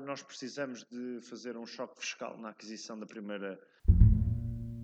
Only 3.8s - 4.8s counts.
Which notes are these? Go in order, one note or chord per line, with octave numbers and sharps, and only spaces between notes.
F2
A2
A#2